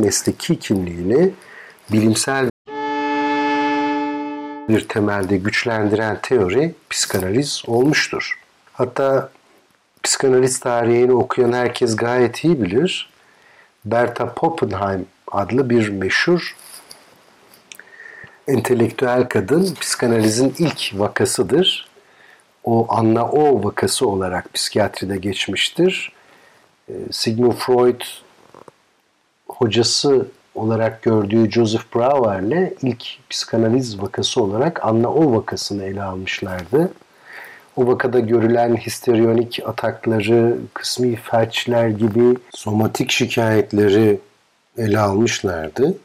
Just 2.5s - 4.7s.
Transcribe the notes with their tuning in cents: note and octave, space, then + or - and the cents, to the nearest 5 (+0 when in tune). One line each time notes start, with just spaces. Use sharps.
D4 +0 A4 -30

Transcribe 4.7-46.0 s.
bir temelde güçlendiren teori psikanaliz olmuştur. Hatta psikanaliz tarihini okuyan herkes gayet iyi bilir. Berta Poppenheim adlı bir meşhur entelektüel kadın psikanalizin ilk vakasıdır. O Anna O vakası olarak psikiyatride geçmiştir. Ee, Sigmund Freud hocası olarak gördüğü Joseph Brauer'le ilk psikanaliz vakası olarak Anna O vakasını ele almışlardı. O vakada görülen histerionik atakları, kısmi felçler gibi somatik şikayetleri ele almışlardı